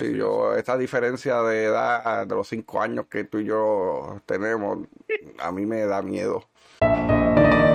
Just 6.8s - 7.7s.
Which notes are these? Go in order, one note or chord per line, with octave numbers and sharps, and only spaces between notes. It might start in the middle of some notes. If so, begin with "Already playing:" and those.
A#1 E5
A#1 D#5
D#3 D5
D#5
D5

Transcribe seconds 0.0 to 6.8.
Sí, yo, esta diferencia de edad de los cinco años que tú y yo tenemos, a mí me da miedo.